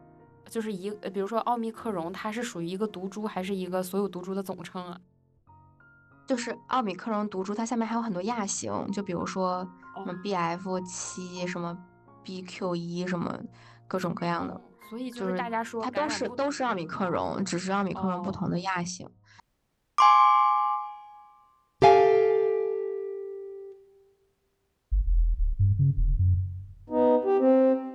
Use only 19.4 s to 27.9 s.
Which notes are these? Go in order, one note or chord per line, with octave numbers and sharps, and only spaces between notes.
G#5 C6 D6
G4 A4 F5 G#5
G1
E1
D1
G2
C#3
D#1
F#2
B3 D#4
G4
C4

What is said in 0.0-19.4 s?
就是一，比如说奥密克戎，它是属于一个毒株，还是一个所有毒株的总称啊？就是奥密克戎毒株，它下面还有很多亚型，就比如说什么 BF 七，什么 BQ 一，什么 各种各样的。所以就是大家说它都是都是奥密克戎，只是奥密克戎不同的亚型。